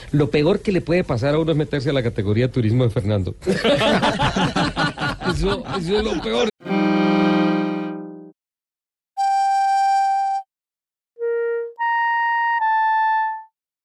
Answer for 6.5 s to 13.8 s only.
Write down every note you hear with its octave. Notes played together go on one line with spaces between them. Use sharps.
F3 G3 D#4
G5
A#4
A#5
A5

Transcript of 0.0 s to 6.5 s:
Lo peor que le puede pasar a uno es meterse a la categoría turismo de Fernando. Eso, eso es lo peor.